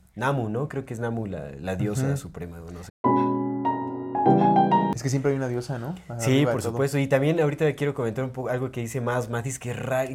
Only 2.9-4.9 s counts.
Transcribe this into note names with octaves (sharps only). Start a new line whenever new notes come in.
B2 G#3 C#4 B5
A#5
G#5
C#3 E3 G3 B3 G5
G#5
G5
A#5